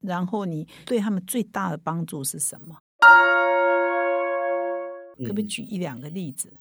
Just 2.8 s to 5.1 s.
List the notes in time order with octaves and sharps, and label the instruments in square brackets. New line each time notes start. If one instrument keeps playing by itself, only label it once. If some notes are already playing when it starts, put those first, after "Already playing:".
[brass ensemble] F4 C#5 [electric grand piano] A#5 F6